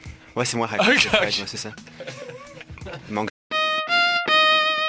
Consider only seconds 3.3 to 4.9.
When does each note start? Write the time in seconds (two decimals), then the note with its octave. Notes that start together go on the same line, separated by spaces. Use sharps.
3.52 D#5
3.90 F5
4.28 D#5